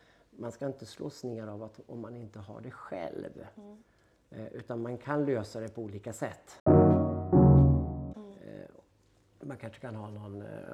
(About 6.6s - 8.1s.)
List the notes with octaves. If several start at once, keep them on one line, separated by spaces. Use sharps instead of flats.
F#2 D#3 F#3 A#3 D#5
D#2 C#3 F#3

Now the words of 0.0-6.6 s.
man ska inte slås ner av att om man inte har det själv. Mm. Eh, utan man kan lösa det på olika sätt.